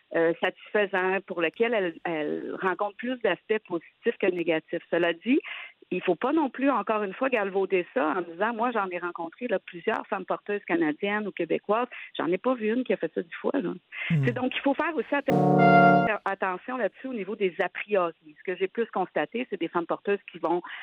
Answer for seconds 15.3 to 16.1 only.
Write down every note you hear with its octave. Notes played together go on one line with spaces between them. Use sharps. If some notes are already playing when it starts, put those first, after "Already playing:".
Already playing: D3 F#3 A#3
F5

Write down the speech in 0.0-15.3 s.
euh, satisfaisant, pour lequel elles, elles rencontrent plus d'aspects positifs que négatifs. Cela dit, il faut pas non plus, encore une fois, galvauder ça en disant, moi, j'en ai rencontré là, plusieurs femmes porteuses canadiennes ou québécoises. J'en ai pas vu une qui a fait ça dix fois. Là. C'est donc, il faut faire aussi